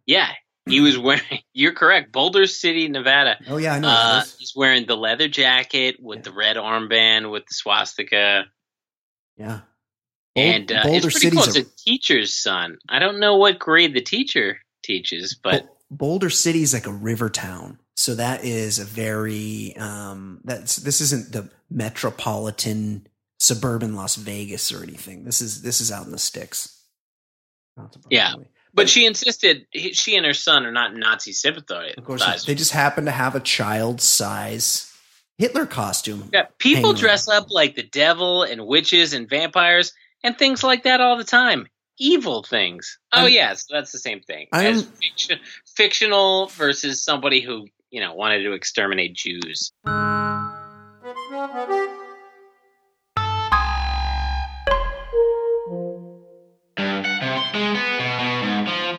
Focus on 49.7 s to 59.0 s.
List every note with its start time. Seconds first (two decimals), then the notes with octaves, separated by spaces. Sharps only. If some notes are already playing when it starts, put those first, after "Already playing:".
49.87 G#2 D3 G#3 E6 F#6
51.03 B3
51.16 C6
51.30 C#4
51.52 B3
51.69 G4
53.17 G2 A4 E6
53.52 C2 G5 G#5 C6 D#6 G#6
54.67 E1 C#5 C6
55.14 A#4
55.68 F3
56.79 G2
57.05 F#5
57.22 C3
57.37 C6
57.55 G#3
57.75 B3
57.99 B2
58.19 B2
58.42 G#2
58.67 F3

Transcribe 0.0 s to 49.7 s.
Yeah. He was wearing. You're correct. Boulder City, Nevada. Oh yeah, I know. Uh, he's wearing the leather jacket with Yeah. the red armband with the swastika, yeah. And uh, Boulder it's pretty City's cool. It's a teacher's son. I don't know what grade the teacher teaches, but Boulder City is like a river town. So that is a very um that's this isn't the metropolitan suburban Las Vegas or anything. This is this is out in the sticks. Not Yeah. But she insisted he, she and her son are not Nazi sympathizers. Of course not. They just happen to have a child size Hitler costume. Yeah, people dress up like the devil and witches and vampires and things like that all the time. Evil things. Oh I'm- yes, that's the same thing. I'm- As fiction, fictional versus somebody who you know wanted to exterminate Jews.